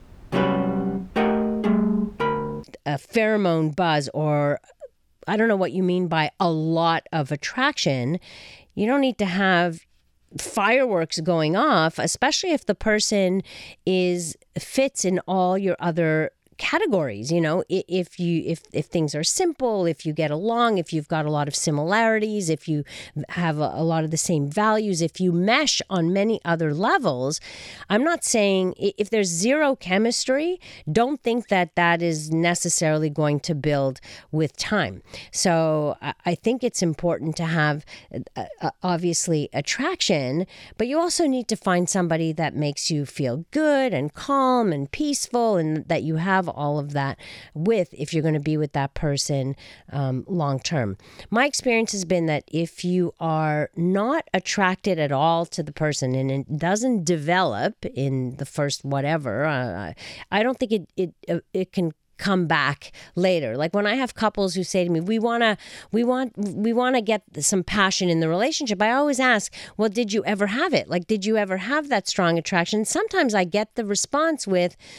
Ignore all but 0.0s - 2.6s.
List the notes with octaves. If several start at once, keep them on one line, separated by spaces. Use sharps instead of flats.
C3 F#3 G3 C#4 F#4 B4
A3 G4 A#4 D#5 F#5
G3 A3 G#4
D2 A#4 B5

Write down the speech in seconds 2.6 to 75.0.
a pheromone buzz or I don't know what you mean by a lot of attraction. You don't need to have fireworks going off, especially if the person is fits in all your other categories you know if you if if things are simple if you get along if you've got a lot of similarities if you have a, a, lot of the same values if you mesh on many other levels i'm not saying if there's zero chemistry don't think that that is necessarily going to build with time. So i, think it's important to have uh, uh, obviously attraction but you also need to find somebody that makes you feel good and calm and peaceful and that you have have all of that with if you're going to be with that person um, long term. My experience has been that if you are not attracted at all to the person and it doesn't develop in the first whatever, uh, I don't think it it uh, it can come back later. Like when i have couples who say to me we want to we want we want to get some passion in the relationship i always ask well did you ever have it? Like did you ever have that strong attraction? Sometimes i get the response with